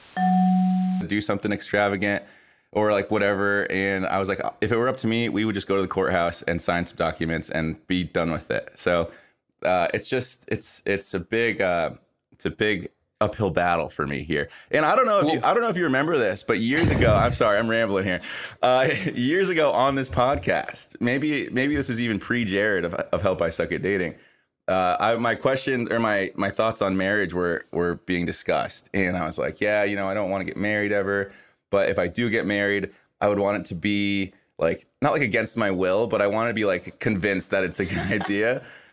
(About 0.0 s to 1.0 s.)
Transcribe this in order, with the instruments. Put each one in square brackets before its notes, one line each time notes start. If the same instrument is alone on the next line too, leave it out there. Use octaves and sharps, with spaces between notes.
[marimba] F#3